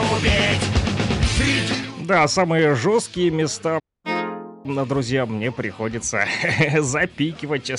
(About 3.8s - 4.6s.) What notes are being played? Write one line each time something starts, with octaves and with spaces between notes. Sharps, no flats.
F3 A3 C4 D#4 F4 G#4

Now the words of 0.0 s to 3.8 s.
убить. Да, самые жесткие места,